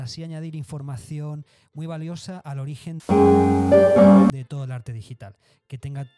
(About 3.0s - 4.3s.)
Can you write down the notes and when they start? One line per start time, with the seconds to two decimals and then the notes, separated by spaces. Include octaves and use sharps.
3.09 F#2 G#3 G5
3.72 G4 D5
3.96 G3 A#3 C4 C#4